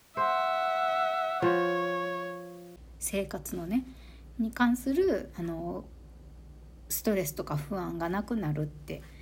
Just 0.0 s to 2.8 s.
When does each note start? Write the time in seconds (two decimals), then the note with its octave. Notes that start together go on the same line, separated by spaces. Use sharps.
0.17 C5 E5 F#5
1.42 F3 C#5